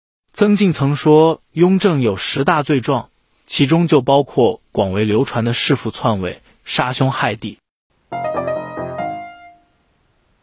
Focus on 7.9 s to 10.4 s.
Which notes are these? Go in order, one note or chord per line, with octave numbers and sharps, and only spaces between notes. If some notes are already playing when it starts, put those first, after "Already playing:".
F1 F5
D#5
F2 C3 D5
D#5
F1
F2 C3
G#1 F5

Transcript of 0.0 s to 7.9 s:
曾静曾说，雍正有十大罪状，其中就包括广为流传的弑父篡位、杀兄害弟。